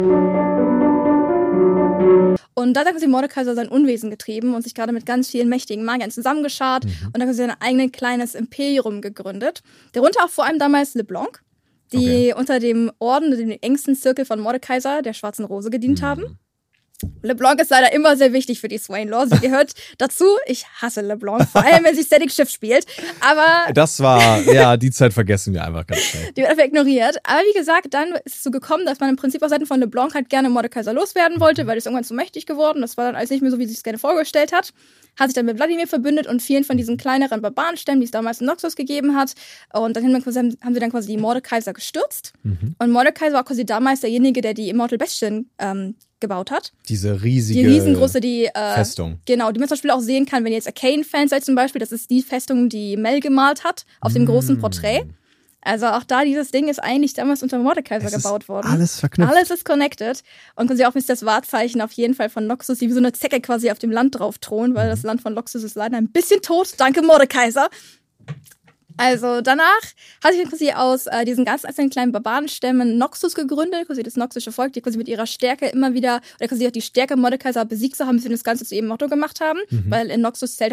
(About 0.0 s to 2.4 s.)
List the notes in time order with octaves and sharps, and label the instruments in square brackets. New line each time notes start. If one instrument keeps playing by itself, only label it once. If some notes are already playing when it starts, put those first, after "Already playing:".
Already playing: [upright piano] F#3
D4
D4
B3
D4
D4
F4
F#3
D4
F#3